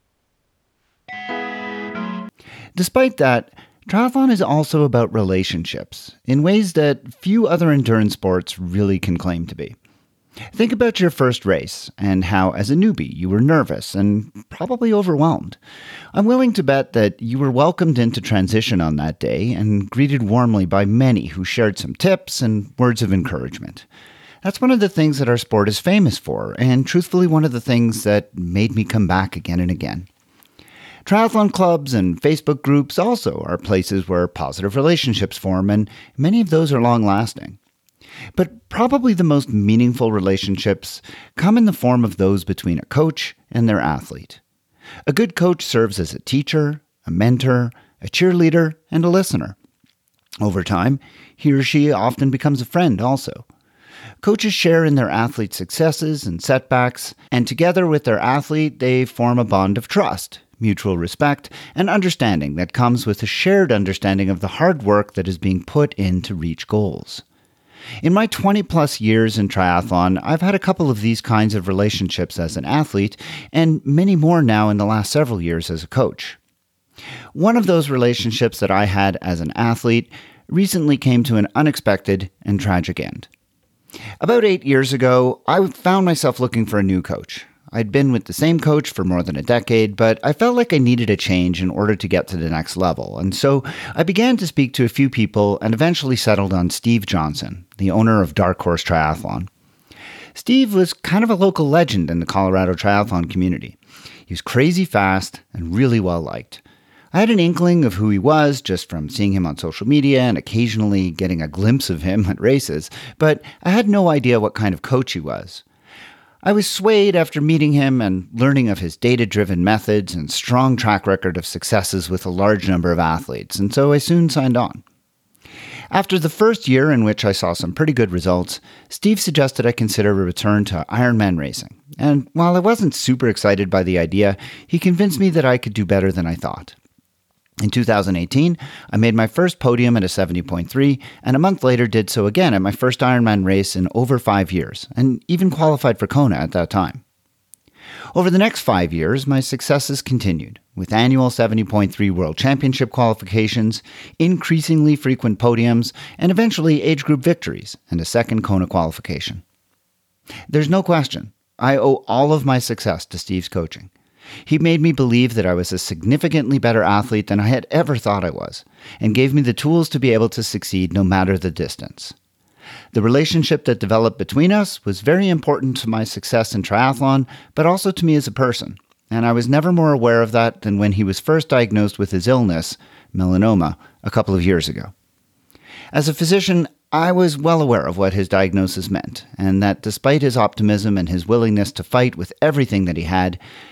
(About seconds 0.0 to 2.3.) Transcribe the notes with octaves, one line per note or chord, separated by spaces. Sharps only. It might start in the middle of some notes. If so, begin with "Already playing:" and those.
G#3 F#5 B6
B3 E4 G#4 F5
F#3 A3 C6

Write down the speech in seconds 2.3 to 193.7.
Despite that, triathlon is also about relationships in ways that few other endurance sports really can claim to be. Think about your first race and how, as a newbie, you were nervous and probably overwhelmed. I'm willing to bet that you were welcomed into transition on that day and greeted warmly by many who shared some tips and words of encouragement. That's one of the things that our sport is famous for, and truthfully, one of the things that made me come back again and again. Triathlon clubs and Facebook groups also are places where positive relationships form, and many of those are long lasting. But probably the most meaningful relationships come in the form of those between a coach and their athlete. A good coach serves as a teacher, a mentor, a cheerleader, and a listener. Over time, he or she often becomes a friend also. Coaches share in their athlete's successes and setbacks, and together with their athlete, they form a bond of trust, mutual respect, and understanding that comes with a shared understanding of the hard work that is being put in to reach goals. In my 20 plus years in triathlon, I've had a couple of these kinds of relationships as an athlete, and many more now in the last several years as a coach. One of those relationships that I had as an athlete recently came to an unexpected and tragic end. About eight years ago, I found myself looking for a new coach. I'd been with the same coach for more than a decade, but I felt like I needed a change in order to get to the next level. And so I began to speak to a few people and eventually settled on Steve Johnson, the owner of Dark Horse Triathlon. Steve was kind of a local legend in the Colorado triathlon community. He was crazy fast and really well liked. I had an inkling of who he was just from seeing him on social media and occasionally getting a glimpse of him at races, but I had no idea what kind of coach he was. I was swayed after meeting him and learning of his data driven methods and strong track record of successes with a large number of athletes, and so I soon signed on. After the first year, in which I saw some pretty good results, Steve suggested I consider a return to Ironman racing. And while I wasn't super excited by the idea, he convinced me that I could do better than I thought. In 2018, I made my first podium at a 70.3, and a month later did so again at my first Ironman race in over five years, and even qualified for Kona at that time. Over the next five years, my successes continued, with annual 70.3 World Championship qualifications, increasingly frequent podiums, and eventually age group victories and a second Kona qualification. There's no question, I owe all of my success to Steve's coaching. He made me believe that I was a significantly better athlete than I had ever thought I was, and gave me the tools to be able to succeed no matter the distance. The relationship that developed between us was very important to my success in triathlon, but also to me as a person, and I was never more aware of that than when he was first diagnosed with his illness, melanoma, a couple of years ago. As a physician, I was well aware of what his diagnosis meant, and that despite his optimism and his willingness to fight with everything that he had,